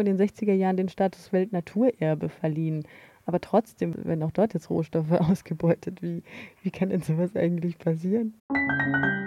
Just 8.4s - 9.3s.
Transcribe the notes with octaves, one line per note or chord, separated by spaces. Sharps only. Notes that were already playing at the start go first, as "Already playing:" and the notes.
C#4
B6
C#3 G6
A#6
C#3
F#6
G3 G6